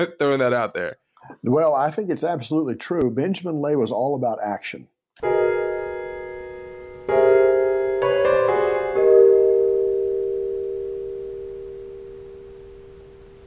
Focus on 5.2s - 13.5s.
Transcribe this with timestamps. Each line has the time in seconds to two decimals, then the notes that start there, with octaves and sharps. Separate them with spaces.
5.23 F#4 G#4 A#4 B4 D#5
7.09 G4 G#4 A#4 C5 E5
8.02 B4 C#5
8.25 C5 D5
8.48 F#4 G#4
8.95 G4 A#4 D#5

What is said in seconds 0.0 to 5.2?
throwing that out there. Well, I think it's absolutely true. Benjamin Lay was all about action.